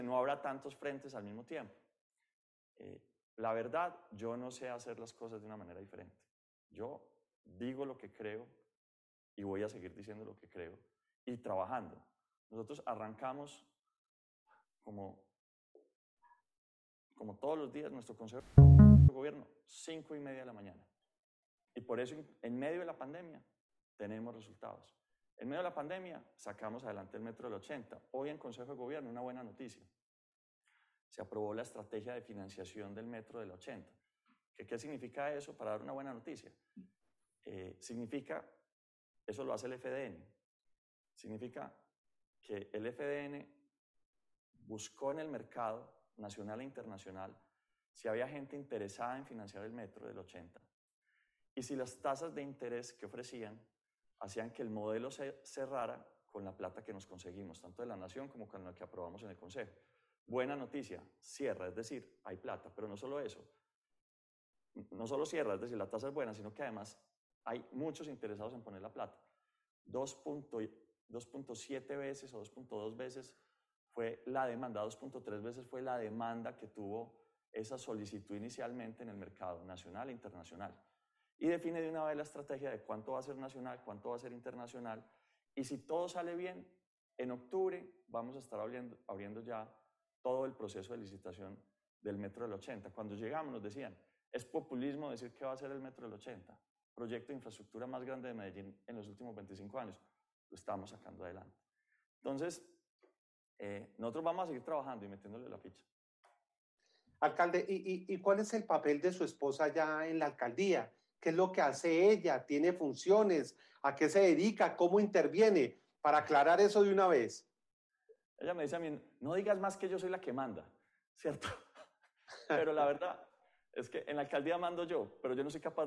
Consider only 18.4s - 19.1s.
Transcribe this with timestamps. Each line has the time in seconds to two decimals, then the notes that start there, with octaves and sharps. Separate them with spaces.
18.58 E2 C#3
18.79 G#3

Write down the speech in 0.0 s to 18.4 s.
no habrá tantos frentes al mismo tiempo. Eh, la verdad, yo no sé hacer las cosas de una manera diferente. Yo digo lo que creo y voy a seguir diciendo lo que creo y trabajando. Nosotros arrancamos como, como todos los días nuestro Consejo